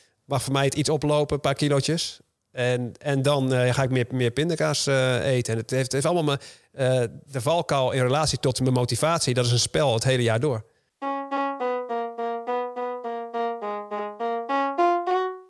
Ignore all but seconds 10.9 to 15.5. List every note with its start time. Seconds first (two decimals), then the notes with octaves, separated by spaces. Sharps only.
11.02 C#4
11.31 C#4
11.60 B3
11.89 A#3
12.18 A#3
12.47 B3
12.76 B3
13.04 A#3
13.34 A#3
13.62 G#3
13.91 G#3
14.20 A#3
14.49 C#4
14.78 F4
15.07 F#4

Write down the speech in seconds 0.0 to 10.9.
mag voor mij het iets oplopen, een paar kilootjes. En, en dan eh, ga ik meer, meer pindakaas eten. En het heeft, het heeft allemaal mijn, eh, de valkuil in relatie tot mijn motivatie. Dat is een spel het hele jaar door.